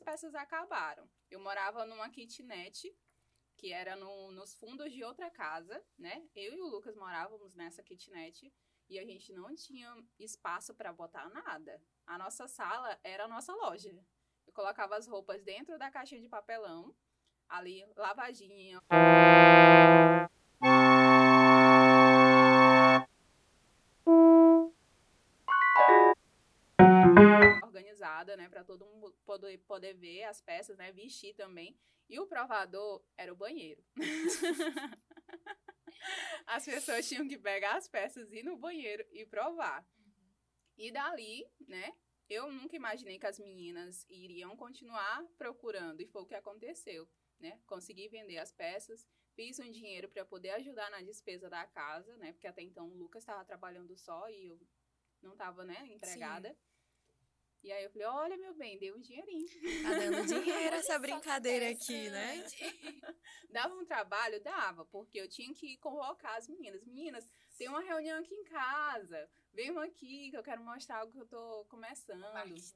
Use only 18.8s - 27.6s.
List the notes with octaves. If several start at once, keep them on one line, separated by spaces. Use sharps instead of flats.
E3 F3
C3 C4 A5 C#6
E4
C6 C#6 F#6
B6
D5 D#5 F#5 G#5 B5
F4 F#4 G#4 A#6
F#3
F3
G#3
B6